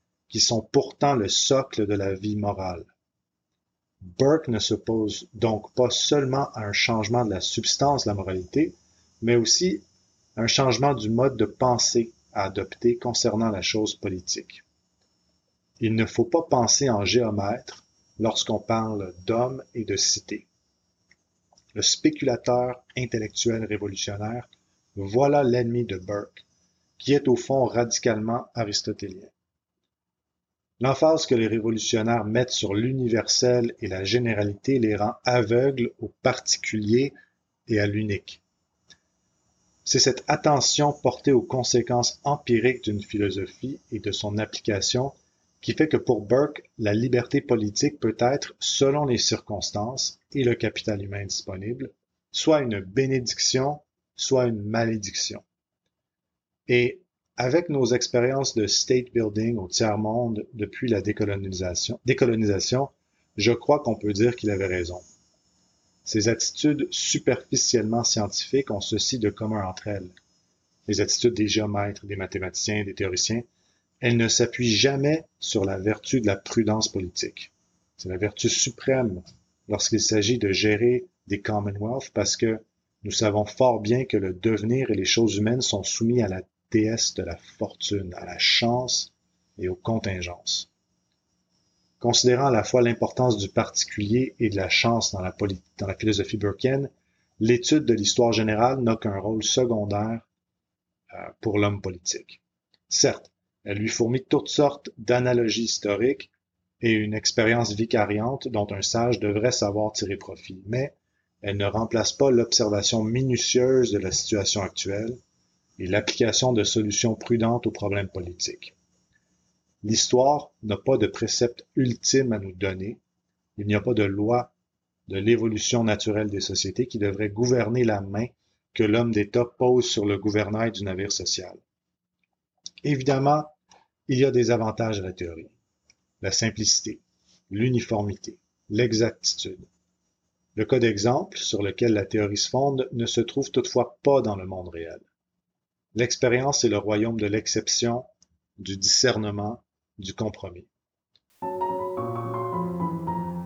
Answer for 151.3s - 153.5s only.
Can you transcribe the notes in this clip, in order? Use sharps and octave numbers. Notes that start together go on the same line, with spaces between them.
F#3 A5
A#5
F#3
B5
A#2 C#6
C#6
F#3
C6
F2 B5
E3 B5
F2 A#5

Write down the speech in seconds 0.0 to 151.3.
qui sont pourtant le socle de la vie morale. Burke ne s'oppose donc pas seulement à un changement de la substance de la moralité, mais aussi un changement du mode de pensée à adopter concernant la chose politique. Il ne faut pas penser en géomètre lorsqu'on parle d'hommes et de cité le spéculateur intellectuel révolutionnaire, voilà l'ennemi de Burke, qui est au fond radicalement aristotélien. L'emphase que les révolutionnaires mettent sur l'universel et la généralité les rend aveugles au particulier et à l'unique. C'est cette attention portée aux conséquences empiriques d'une philosophie et de son application qui fait que pour Burke, la liberté politique peut être, selon les circonstances et le capital humain disponible, soit une bénédiction, soit une malédiction. Avec nos expériences de state building au tiers-monde depuis la décolonisation, je crois qu'on peut dire qu'il avait raison. Ces attitudes superficiellement scientifiques ont ceci de commun entre elles. Les attitudes des géomètres, des mathématiciens, des théoriciens elle ne s'appuie jamais sur la vertu de la prudence politique. C'est la vertu suprême lorsqu'il s'agit de gérer des Commonwealth parce que nous savons fort bien que le devenir et les choses humaines sont soumis à la déesse de la fortune, à la chance et aux contingences. Considérant à la fois l'importance du particulier et de la chance dans la, dans la philosophie burkienne, l'étude de l'histoire générale n'a qu'un rôle secondaire euh, pour l'homme politique. Certes, elle lui fournit toutes sortes d'analogies historiques et une expérience vicariante dont un sage devrait savoir tirer profit, mais elle ne remplace pas l'observation minutieuse de la situation actuelle et l'application de solutions prudentes aux problèmes politiques. L'histoire n'a pas de précepte ultime à nous donner, il n'y a pas de loi de l'évolution naturelle des sociétés qui devrait gouverner la main que l'homme d'État pose sur le gouvernail du navire social. Évidemment, il y a des avantages à la théorie. La simplicité, l'uniformité, l'exactitude. Le cas d'exemple sur lequel la théorie se fonde ne se trouve toutefois pas dans le monde réel. L'expérience est le royaume de l'exception, du discernement, du compromis.